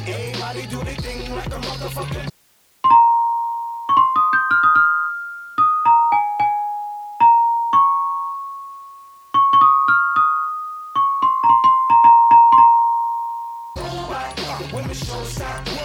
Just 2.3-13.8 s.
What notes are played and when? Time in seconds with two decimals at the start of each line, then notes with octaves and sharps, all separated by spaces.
2.84 C6
2.90 A#5
3.89 C#6
3.97 C6
4.16 D#6
4.33 G6
4.51 F6
4.63 D#6
4.76 F6
5.58 D#6
5.85 A#5
6.12 G#5
6.40 G#5
7.20 A#5
7.73 C#6
9.34 C#6
9.53 C#6
9.61 D#6
9.88 F6
10.16 D#6
10.96 C#6
11.22 C6
11.44 A#5
11.49 C6
11.64 C6
11.90 A#5
12.04 A#5
12.31 A#5
12.52 C6
12.58 A#5